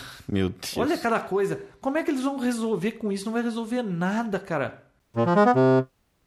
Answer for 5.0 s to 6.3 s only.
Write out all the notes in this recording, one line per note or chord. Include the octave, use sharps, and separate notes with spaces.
A#2
F3
G#3
B3
C3